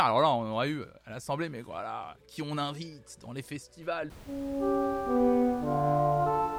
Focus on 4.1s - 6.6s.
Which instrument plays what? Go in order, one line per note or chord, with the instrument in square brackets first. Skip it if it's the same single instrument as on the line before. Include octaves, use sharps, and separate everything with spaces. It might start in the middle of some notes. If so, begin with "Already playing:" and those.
[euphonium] C#4
[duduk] G4
[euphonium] B3
[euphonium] D3 [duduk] F4
[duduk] A4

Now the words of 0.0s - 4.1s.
Alors là, on aurait eu à l'Assemblée, mais voilà, qui on invite dans les festivals